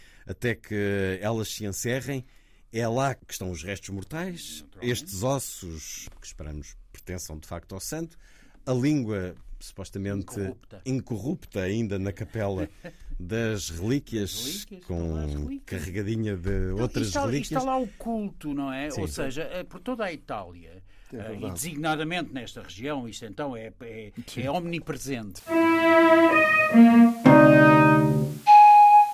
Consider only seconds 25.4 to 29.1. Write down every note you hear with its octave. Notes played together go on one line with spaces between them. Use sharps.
E4
D#5
A#3
D2 C3 D#4
G#5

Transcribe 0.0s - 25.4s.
até que elas se encerrem. É lá que estão os restos mortais, estes ossos que esperamos pertençam de facto ao santo, a língua supostamente Incorrupta. incorrupta ainda na capela das relíquias, relíquias, com relíquias. carregadinha de Não, outras está, relíquias. está lá o culto, não é? Sim. Ou seja, eh, por toda a Itália. É eh, e designadamente nesta região, isto então é, é, é omnipresente.